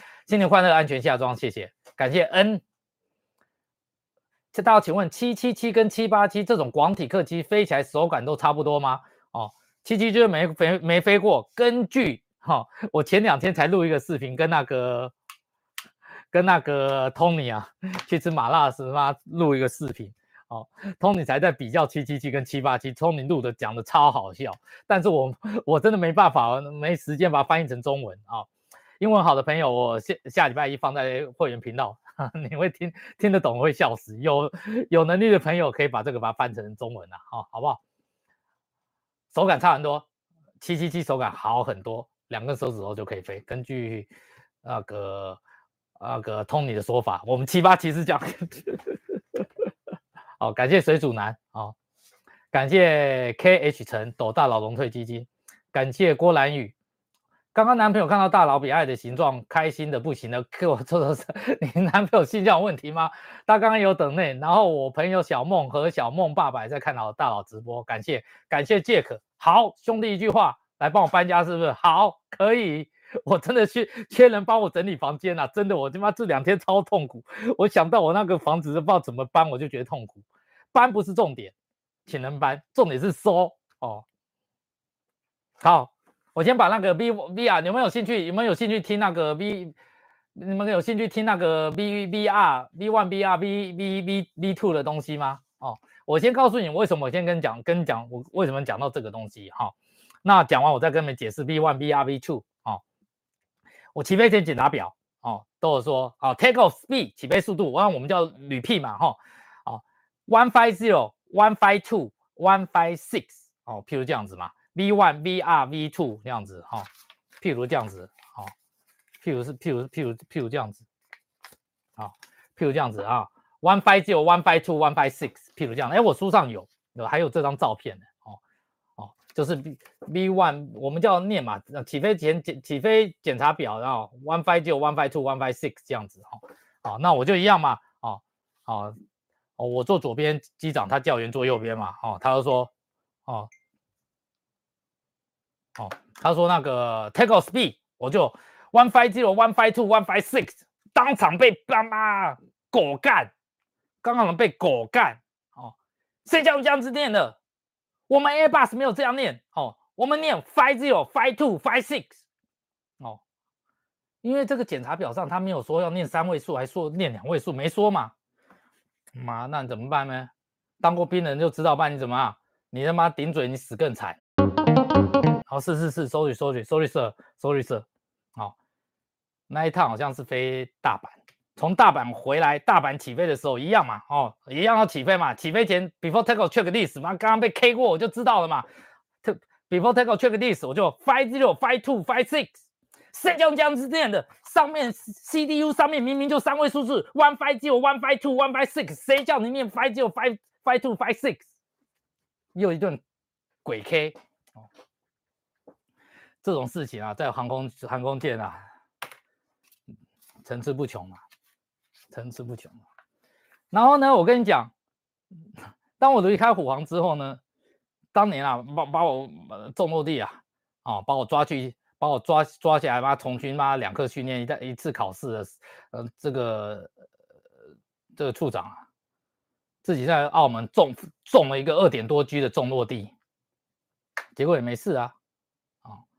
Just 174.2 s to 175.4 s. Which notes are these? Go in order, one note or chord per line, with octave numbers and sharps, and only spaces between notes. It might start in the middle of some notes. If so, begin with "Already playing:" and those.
G2 C#4
D#4
D#3 A#3
C4
D#4
G2 C#4
C#4
D#3 A#3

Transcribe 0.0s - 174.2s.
新年快乐，安全下装，谢谢。感谢 N 这。大家请问七七七跟七八七这种广体客机飞起来手感都差不多吗？哦，七七就是没飞没飞过。根据哈，我前两天才录一个视频，跟那个 跟那个 Tony 啊 去吃麻辣时嘛，录一个视频。哦，Tony 才在比较七七七跟七八七，Tony 录的讲的超好笑，但是我我真的没办法，没时间把它翻译成中文啊。英文好的朋友，我下下礼拜一放在会员频道。你会听听得懂，会笑死。有有能力的朋友可以把这个把它翻成中文啊，好，好不好？手感差很多，七七七手感好很多，两根手指头就可以飞。根据那个那个通你的说法，我们七八七是这样。好，感谢水煮男，好，感谢 KH 陈抖大佬龙退基金，感谢郭兰宇。刚刚男朋友看到大佬比爱的形状，开心的不行了。给我说说是，你男朋友性向有问题吗？他刚刚有等内，然后我朋友小梦和小梦爸爸也在看到大佬直播，感谢感谢 Jack。好兄弟一句话，来帮我搬家是不是？好，可以。我真的去缺人帮我整理房间啊！真的，我他妈这两天超痛苦。我想到我那个房子不知道怎么搬，我就觉得痛苦。搬不是重点，请人搬，重点是收哦。好。我先把那个 V V R，有没有兴趣？有没有兴趣听那个 V？你们有兴趣听那个 V V R V One V R V V V V Two 的东西吗？哦，我先告诉你为什么，我先跟你讲，跟你讲我为什么讲到这个东西哈。那讲完我再跟你们解释 V One V R V Two。我起飞前检查表哦，都有说哦，Take off speed 起飞速度，我让我们叫旅 P 嘛哈。哦，One Five Zero One Five Two One Five Six 哦，譬如这样子嘛。V one V R V two 这样子哈，譬如这样子，好，譬如是譬如譬如譬如这样子，好，譬如这样子啊，One five zero One five two One five six，譬如这样，哎，我书上有，有还有这张照片呢，就是 V V one，我们叫念嘛，起飞前检起飞检查表，然后 One five 九、one five two One five six 这样子哈，好，那我就一样嘛，哦哦哦，我坐左边，机长他教员坐右边嘛，哦，他就说，哦 哦，他说那个 take off speed，我就 one five zero one five two one five six，当场被爸妈狗干，刚刚我们被狗干，哦，谁叫你这样子念的？我们 Airbus 没有这样念，哦，我们念 five zero five two five six，哦，因为这个检查表上他没有说要念三位数，还说念两位数，没说嘛，妈，那你怎么办呢？当过兵人就知道办你怎么啊。你他妈顶嘴，你死更惨！